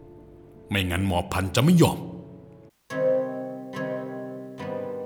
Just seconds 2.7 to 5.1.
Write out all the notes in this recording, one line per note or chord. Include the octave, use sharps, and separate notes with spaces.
C3 D#3 G3 C4 C#5
C3 D#3 G3 C4 C#5
G#2 D#3 G3 B3 D4